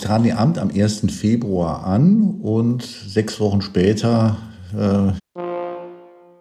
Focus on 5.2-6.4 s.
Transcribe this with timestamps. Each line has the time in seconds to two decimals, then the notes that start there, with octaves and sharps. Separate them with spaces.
5.36 F3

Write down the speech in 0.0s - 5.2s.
traten Ihr Amt am 1. Februar an und sechs Wochen später, äh,